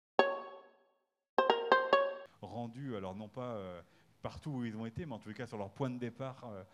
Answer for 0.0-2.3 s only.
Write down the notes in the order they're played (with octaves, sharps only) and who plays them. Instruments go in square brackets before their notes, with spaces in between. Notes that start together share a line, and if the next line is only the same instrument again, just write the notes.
[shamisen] C#5
C5
A#4
C5
C#5